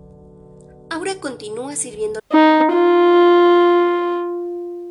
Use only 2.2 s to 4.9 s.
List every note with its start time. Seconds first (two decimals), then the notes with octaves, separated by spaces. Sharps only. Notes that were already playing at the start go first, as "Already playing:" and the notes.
2.32 D#4
2.73 F4